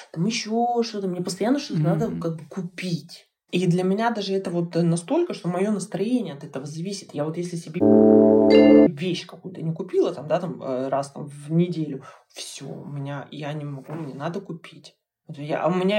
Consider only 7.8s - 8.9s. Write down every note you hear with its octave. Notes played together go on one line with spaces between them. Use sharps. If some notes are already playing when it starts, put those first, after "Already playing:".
Already playing: A2 A3 D4 G4
D4 A4 C5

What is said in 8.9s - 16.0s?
вещь какую-то не купила, там, да, там, э, раз там, в неделю, все, у меня, я не могу, мне надо купить. Я, а у меня